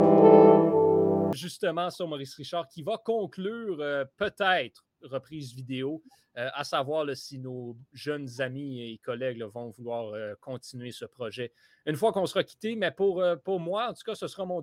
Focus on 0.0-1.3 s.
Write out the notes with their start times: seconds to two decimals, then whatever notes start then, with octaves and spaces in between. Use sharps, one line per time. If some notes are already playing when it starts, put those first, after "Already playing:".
Already playing: G#2 E3 G3
0.18 A4
0.70 G2 E3 G3 A4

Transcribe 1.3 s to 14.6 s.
justement, sur Maurice Richard, qui va conclure euh, peut-être reprise vidéo, euh, à savoir si nos jeunes amis et collègues vont vouloir euh, continuer ce projet une fois qu'on sera quitté. Mais pour, moi, en tout cas, ce sera mon